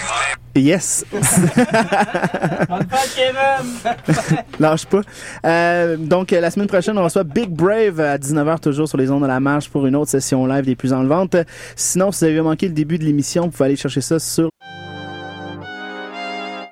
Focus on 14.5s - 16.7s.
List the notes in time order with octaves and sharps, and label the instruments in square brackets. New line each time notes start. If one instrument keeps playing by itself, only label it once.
[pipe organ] G2 D3 F3 [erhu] G5
[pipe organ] G3 C4 D#4 G#4 [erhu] F#5
[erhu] F5